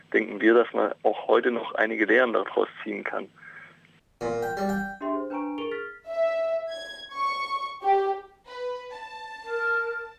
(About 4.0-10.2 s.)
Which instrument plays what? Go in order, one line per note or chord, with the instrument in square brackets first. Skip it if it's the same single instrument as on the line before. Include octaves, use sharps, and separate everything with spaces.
[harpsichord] A#2
G5
G3
G5
[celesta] D4 G4 G#4 E5 C6
C5
D4 B4 G#5 A#5 C#6 D7
G#4 A#4 C#6 D7 F7 G7
F6 A6 B6
[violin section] E5
G#6
C#6
G4
B4
A5
[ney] A#4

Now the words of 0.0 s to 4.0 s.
denken wir, dass man auch heute noch einige Lehren daraus ziehen kann.